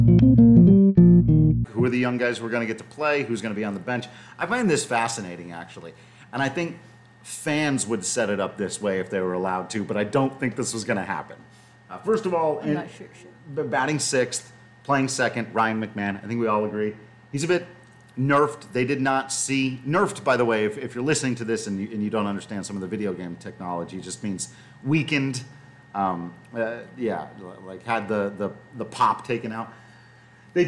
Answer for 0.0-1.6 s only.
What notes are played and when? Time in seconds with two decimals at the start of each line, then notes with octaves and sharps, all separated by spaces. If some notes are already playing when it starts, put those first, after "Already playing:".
Already playing: C2 A#2
0.08 F3
0.22 C4
0.38 A#3
0.56 F3
0.67 G3
0.97 A#1 A#2 F3
1.28 D#3